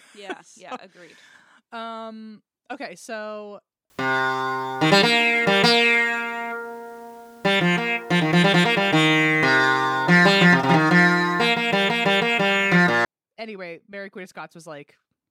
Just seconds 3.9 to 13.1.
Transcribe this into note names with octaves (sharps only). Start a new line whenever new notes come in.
C3
D#3
G3
A#3
G3
A#3
G3
F3
A#3
F3
D#3
F3
G3
F3
A#3
G3
D#3
C3
F3
G3
F3
C3
C3
F3
D#3
F3
A#3
A#3
G3
A#3
G3
A#3
G3
F3
A#2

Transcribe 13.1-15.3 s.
anyway, Mary Queen of Scots was like,